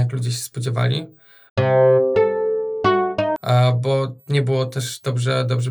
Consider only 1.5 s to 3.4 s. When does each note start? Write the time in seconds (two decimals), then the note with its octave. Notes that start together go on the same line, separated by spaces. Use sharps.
1.58 C3
2.16 A4
2.84 F#4
3.18 D#4